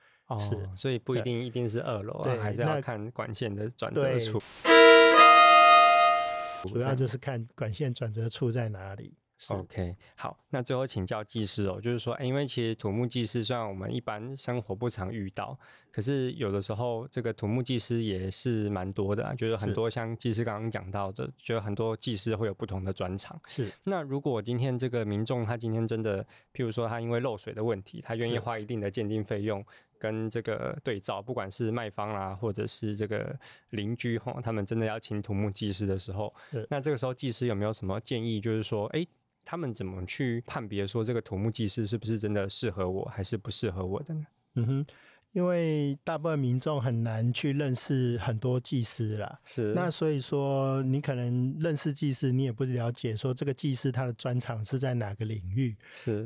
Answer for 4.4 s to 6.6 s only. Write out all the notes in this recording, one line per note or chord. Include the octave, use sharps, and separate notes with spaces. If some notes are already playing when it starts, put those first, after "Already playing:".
E4 A#4
D#5 F5